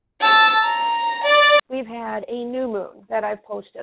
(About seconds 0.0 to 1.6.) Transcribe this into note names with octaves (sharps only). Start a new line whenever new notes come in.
A5 E6
A#5
D5